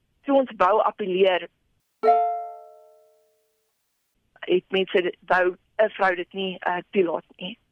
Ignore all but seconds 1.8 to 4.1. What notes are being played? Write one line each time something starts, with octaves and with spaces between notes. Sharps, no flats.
A4 D#5 F5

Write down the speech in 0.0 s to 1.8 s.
toe ons wou appeleer